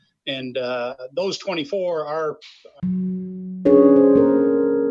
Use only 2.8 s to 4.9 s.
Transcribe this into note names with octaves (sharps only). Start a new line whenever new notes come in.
F#3
C#4 D4 G#4 B4 C#5
C5
A#3 A#4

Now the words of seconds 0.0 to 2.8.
And uh, those 24 are